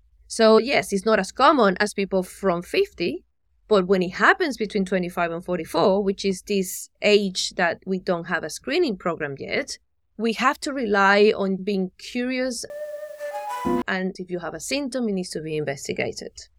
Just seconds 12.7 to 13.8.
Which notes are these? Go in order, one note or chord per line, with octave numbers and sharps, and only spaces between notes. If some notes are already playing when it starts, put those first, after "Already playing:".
Already playing: D5
D5
G#5
B5
B3 F4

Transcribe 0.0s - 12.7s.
So, yes, it's not as common as people from 50, but when it happens between 25 and 44, which is this age that we don't have a screening program yet, we have to rely on being curious.